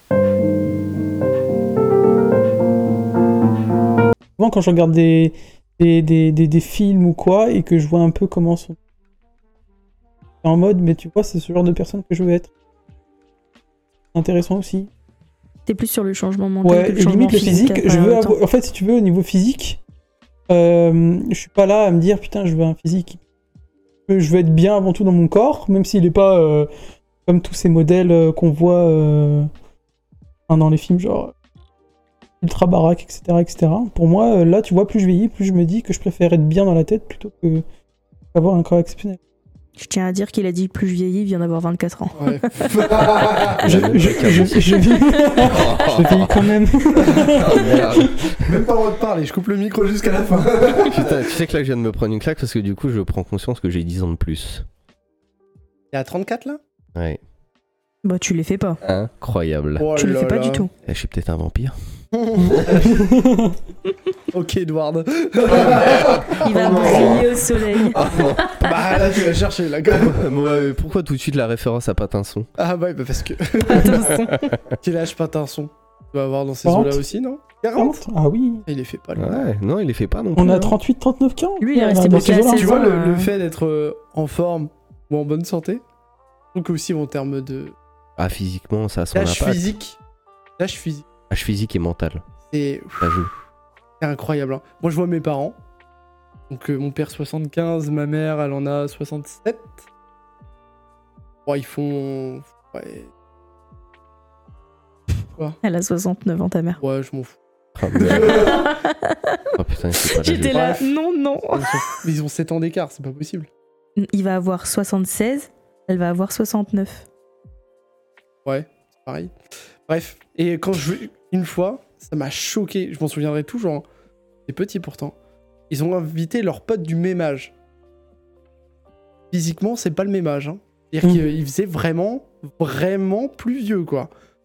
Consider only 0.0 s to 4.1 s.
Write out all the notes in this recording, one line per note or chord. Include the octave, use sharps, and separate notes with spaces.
G2 C5
D#3 A3
G2
D#3 A3
C3 C5
G3 A#3
C3 A4
G4
G3 A#3 A4
A#4
A2 C5
F3 A#3
A2
F3 A#3
A2
F3 A#3
A2 A#4